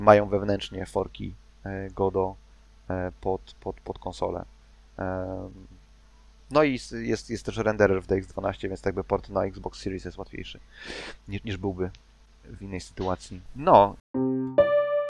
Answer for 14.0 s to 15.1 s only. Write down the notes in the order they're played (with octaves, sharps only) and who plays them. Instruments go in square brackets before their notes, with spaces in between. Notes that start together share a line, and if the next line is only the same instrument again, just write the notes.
[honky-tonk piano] C3
D5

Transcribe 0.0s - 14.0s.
mają wewnętrznie forki e, Godo e, pod, pod, pod konsolę. No i jest, jest też renderer w DX12, więc jakby port na Xbox Series jest łatwiejszy niż, niż byłby w innej sytuacji. No